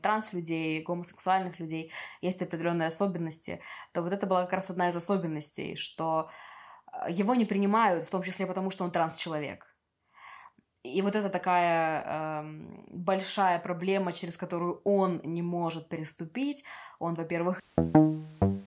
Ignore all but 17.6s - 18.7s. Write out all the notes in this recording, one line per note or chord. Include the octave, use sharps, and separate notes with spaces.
E2
D#3
G2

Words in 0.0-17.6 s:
транс-людей, гомосексуальных людей есть определенные особенности, то вот это была как раз одна из особенностей, что э, его не принимают, в том числе потому, что он транс-человек. И вот это такая э, большая проблема, через которую он не может переступить. Он, во-первых,